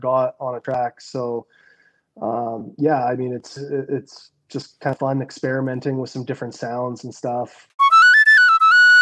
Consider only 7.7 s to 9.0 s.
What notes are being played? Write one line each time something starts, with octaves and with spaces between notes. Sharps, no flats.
C#6
E6
F#6
A6
A6
F#6
E6
E6
F#6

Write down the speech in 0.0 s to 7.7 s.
got on a track. So um yeah i mean it's it's just kind of fun experimenting with some different sounds and stuff.